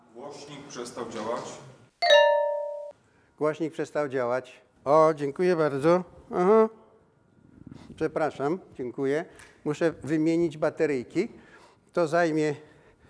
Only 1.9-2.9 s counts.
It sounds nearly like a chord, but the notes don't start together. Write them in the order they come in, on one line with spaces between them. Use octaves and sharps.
F5 D#5 D5 A#5